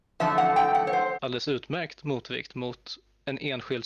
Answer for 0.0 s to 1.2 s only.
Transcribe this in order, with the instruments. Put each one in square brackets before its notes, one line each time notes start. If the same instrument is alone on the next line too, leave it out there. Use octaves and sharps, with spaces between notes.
[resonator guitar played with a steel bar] F#2 D3 F3 A3 E5
F#5
G5
F#5
C#5
C5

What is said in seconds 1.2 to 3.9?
alldeles utmärkt motvikt mot en enskild